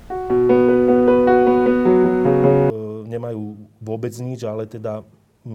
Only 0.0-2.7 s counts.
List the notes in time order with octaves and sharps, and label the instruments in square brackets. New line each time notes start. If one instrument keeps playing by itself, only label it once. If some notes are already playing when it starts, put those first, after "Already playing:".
[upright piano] F#4
B2
B3
B4
B3
B4
F#4
B3
B3
F#3
F#3
C#3
C#3